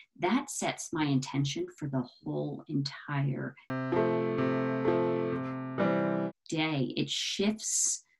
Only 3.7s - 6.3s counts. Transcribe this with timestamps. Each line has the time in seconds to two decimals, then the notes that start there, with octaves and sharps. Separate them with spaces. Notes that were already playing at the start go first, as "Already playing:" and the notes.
Already playing: C3
3.92 F3 A3
4.38 C3
4.85 F3 A3
5.32 C3
5.78 E3 G3 C4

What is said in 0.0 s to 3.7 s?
that sets my intention for the whole entire